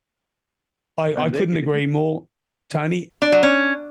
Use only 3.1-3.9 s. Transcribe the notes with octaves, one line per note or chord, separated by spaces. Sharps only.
D4
F#3
C#4